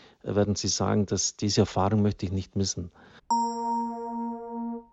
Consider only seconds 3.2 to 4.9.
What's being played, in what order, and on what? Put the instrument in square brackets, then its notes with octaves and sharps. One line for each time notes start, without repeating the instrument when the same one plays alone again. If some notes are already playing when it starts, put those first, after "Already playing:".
[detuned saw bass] A#3 [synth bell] A#5